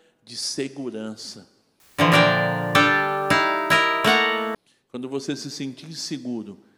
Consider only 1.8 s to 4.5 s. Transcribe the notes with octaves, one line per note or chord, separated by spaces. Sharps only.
D3 E3 F3
A#2 D4 A#4 D5 G5
G3 D4 G4 A4
D#4 E4 F5
E4 A#4 D#5
A3 A#3 F#5 A#5